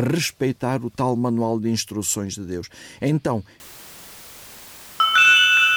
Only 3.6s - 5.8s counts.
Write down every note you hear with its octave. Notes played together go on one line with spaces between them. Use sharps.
E6
F#6 E7
F#7
F#6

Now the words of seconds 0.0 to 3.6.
respeitar o tal manual de instruções de Deus. Então,